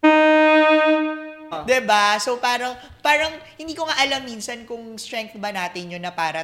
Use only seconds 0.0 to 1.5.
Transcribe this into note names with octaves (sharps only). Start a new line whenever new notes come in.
D#4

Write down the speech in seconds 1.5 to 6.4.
'Di ba? So parang parang hindi ko nga alam minsan kung strength ba natin yun na para